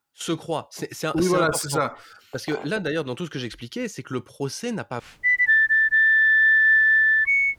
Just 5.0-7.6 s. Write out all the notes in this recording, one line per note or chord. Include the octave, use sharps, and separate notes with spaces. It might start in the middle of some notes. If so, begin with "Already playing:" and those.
B6
B6
A6
A6
A6
C#7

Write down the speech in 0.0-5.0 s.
se croit. C'est oui, voilà, c'est ça. Parce que là, d'ailleurs, dans tout ce que j'expliquais, c'est que le procès n'a pas